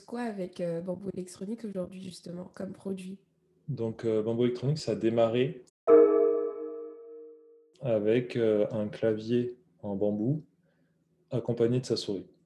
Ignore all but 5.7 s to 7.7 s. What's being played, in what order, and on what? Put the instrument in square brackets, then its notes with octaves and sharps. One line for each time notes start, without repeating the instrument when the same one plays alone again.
[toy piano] D#4 G#4 A#4 E5